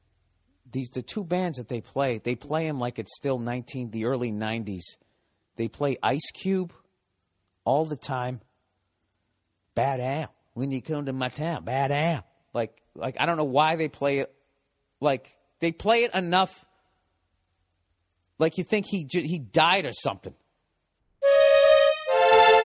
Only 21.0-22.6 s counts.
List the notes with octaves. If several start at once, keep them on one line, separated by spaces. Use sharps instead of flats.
C#5 D#5
A4 C5 F5 A5